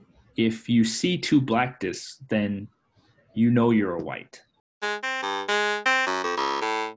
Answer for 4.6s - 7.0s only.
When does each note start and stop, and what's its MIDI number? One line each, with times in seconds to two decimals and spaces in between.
4.83 4.95 56
5.03 5.18 60
5.22 5.42 43
5.48 5.77 56
5.86 6.04 60
6.07 6.24 42
6.24 6.37 41
6.37 6.60 37
6.61 6.87 45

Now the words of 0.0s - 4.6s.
if you see two black discs, then you know you're a white.